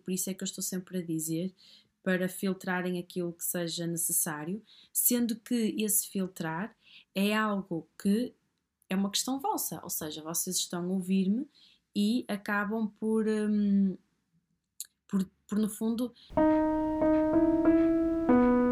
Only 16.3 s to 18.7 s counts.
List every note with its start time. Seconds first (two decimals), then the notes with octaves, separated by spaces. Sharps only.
16.37 D#4
17.01 D#4
17.33 E4
17.65 E4
18.29 B3